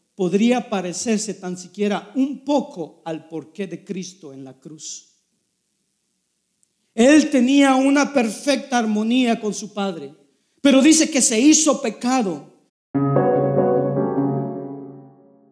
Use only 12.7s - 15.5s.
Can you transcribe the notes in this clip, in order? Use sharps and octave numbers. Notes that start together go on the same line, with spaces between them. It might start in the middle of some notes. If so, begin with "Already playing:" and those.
C#3
G3 B3 F#4 C#5
C#3
G3 B3 F#4 C#5
C#3
F#3 A3 C#4 G4
C#3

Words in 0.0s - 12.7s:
podría parecerse tan siquiera un poco al porqué de Cristo en la cruz. Él tenía una perfecta armonía con su Padre, pero dice que se hizo pecado.